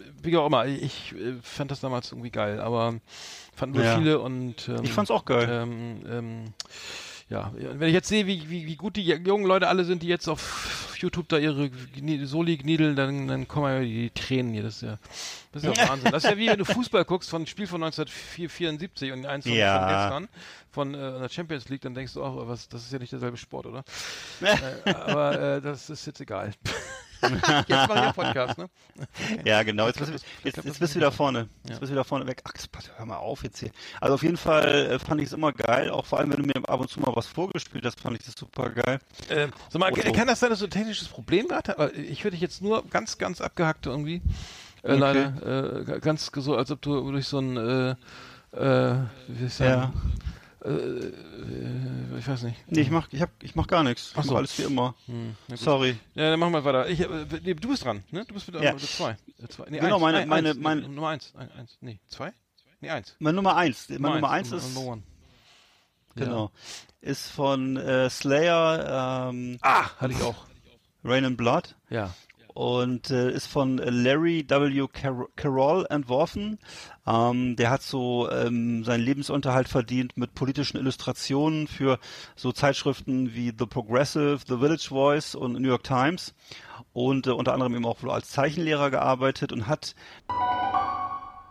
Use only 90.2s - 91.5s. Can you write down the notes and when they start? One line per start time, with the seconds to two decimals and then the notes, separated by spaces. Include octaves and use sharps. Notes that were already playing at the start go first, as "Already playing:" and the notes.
90.29 B5
90.41 F#5
90.52 F#5
90.63 G5
90.74 C#6